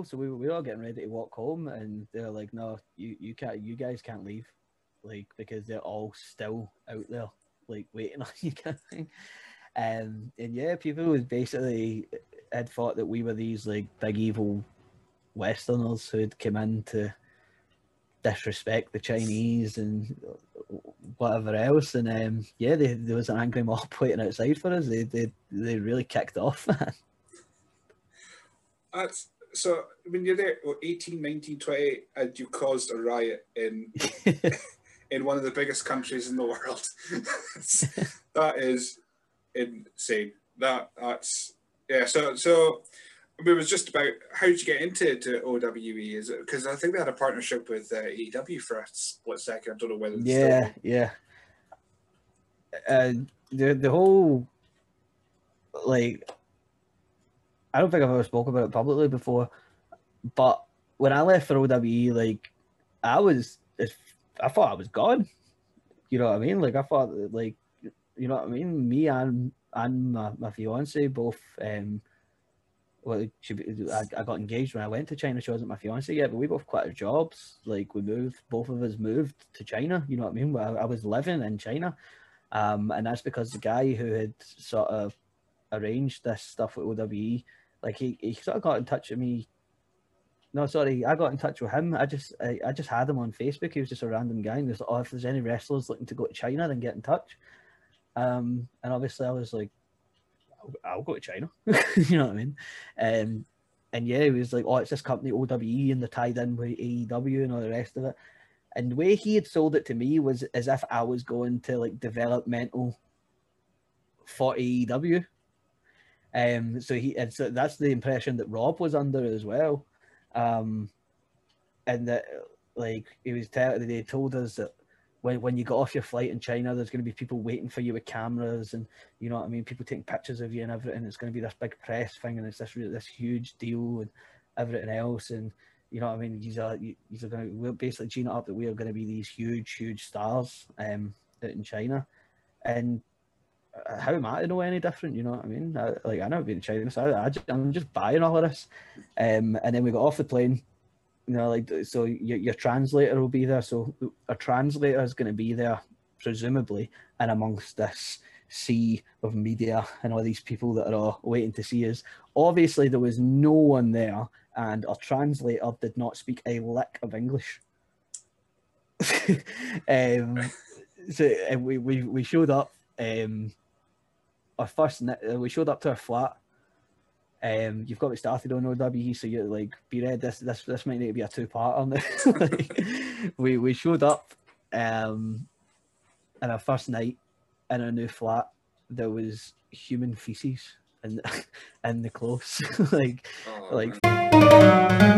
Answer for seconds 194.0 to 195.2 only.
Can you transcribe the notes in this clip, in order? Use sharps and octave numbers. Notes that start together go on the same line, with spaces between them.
F4
D#4
D4
D#4
F#3
F#3
G#3